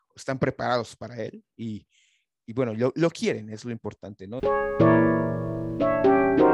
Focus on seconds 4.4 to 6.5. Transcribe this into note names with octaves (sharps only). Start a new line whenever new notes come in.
G#4 C#5
A#2 E3 E4 A#4 C#5 D5
D4 C#5 E5
C#4 G4
D#4 F#4 A#4 C5